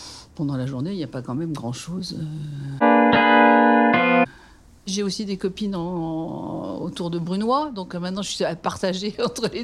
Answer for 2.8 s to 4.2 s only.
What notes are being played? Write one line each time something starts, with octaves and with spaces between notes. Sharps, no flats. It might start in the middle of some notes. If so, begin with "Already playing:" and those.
Already playing: A#3 D4 G#4 B4
A#3 D4 G#4 B4
F3 B3 F4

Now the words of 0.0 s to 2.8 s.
pendant la journée, il n'y a pas quand même grand-chose.